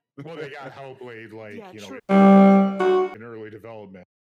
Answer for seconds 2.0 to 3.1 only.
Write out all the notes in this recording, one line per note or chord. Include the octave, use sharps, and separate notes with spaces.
G3
F#4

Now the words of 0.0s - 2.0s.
Well, they got Hellblade like Yeah, you know true.